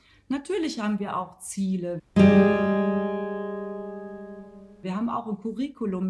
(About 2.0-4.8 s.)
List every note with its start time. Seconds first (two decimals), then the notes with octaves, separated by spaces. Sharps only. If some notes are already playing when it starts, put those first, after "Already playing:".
2.16 G3 G#3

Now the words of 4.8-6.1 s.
Wir haben auch ein Curriculum.